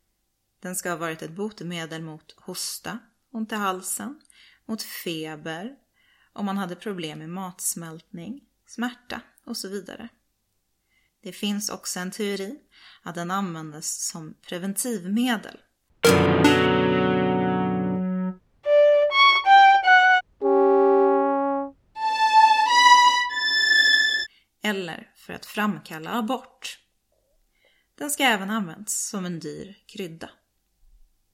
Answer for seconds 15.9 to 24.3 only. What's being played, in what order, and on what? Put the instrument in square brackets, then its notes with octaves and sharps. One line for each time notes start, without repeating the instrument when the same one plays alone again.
[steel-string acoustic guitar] F#2 B2 D3 [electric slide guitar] D#3 F3 [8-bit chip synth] A#4
[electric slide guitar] F#3 [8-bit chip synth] D4
[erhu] D5
C#6
G5
F#5
[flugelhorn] C#4 [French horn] G4
[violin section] A5
B5
A6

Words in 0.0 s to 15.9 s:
Den ska ha varit ett botemedel mot hosta, ont i halsen, mot feber, om man hade problem med matsmältning, smärta och så vidare. Det finns också en teori att den användes som preventivmedel